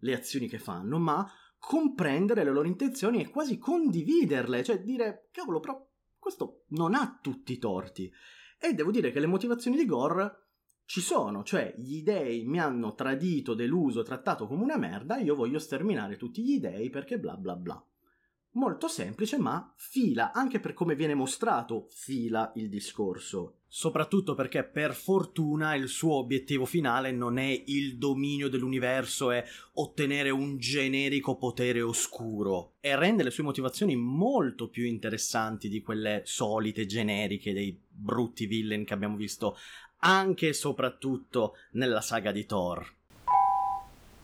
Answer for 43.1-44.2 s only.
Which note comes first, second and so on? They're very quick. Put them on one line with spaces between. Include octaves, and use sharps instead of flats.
B5 G#5 G5